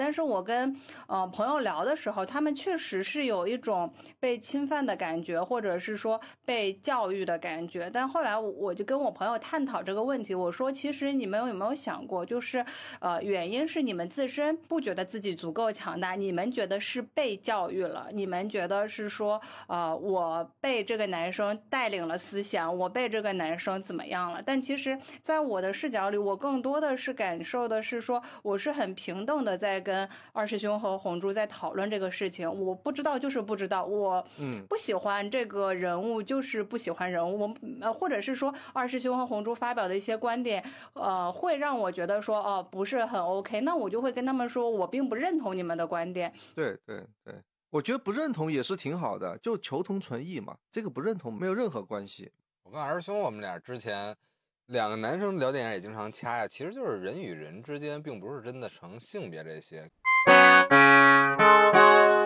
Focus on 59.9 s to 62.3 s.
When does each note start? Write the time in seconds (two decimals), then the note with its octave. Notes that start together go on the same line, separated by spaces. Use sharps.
60.06 C6
60.27 F#3 B3 C#4 C#5
60.71 C#3 C#4
61.39 G#3 A4
61.73 G#3 F#4 C#5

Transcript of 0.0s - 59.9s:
但是我跟呃朋友聊的时候，他们确实是有一种被侵犯的感觉，或者是说被教育的感觉。但后来我就跟我朋友探讨这个问题，我说其实你们有没有想过，就是呃原因是你们自身不觉得自己足够强大，你们觉得是被教育了，你们觉得是说呃。我被这个男生带领了思想，我被这个男生怎么样了？但其实，在我的视角里，我更多的是感受的是说，我是很平等的在跟二师兄和红珠在讨论这个事情。我不知道就是不知道，我不喜欢这个人物就是不喜欢人物。我呃，或者是说二师兄和红珠发表的一些观点，呃，会让我觉得说哦不是很 OK，那我就会跟他们说，我并不认同你们的观点。对对对。我觉得不认同也是挺好的，就求同存异嘛。这个不认同没有任何关系。我跟二师兄，我们俩之前两个男生聊电影也经常掐呀，其实就是人与人之间，并不是真的成性别这些。